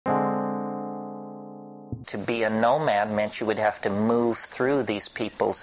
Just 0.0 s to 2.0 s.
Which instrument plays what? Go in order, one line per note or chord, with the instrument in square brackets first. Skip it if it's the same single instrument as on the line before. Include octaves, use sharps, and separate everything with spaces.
[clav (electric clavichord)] D3 G#3 C4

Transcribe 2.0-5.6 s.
to be a nomad meant you would have to move through these people's